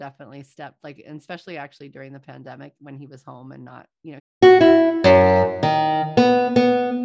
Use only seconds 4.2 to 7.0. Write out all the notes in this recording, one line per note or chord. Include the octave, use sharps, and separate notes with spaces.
F#4
E4
F#2
D#3
B3
B3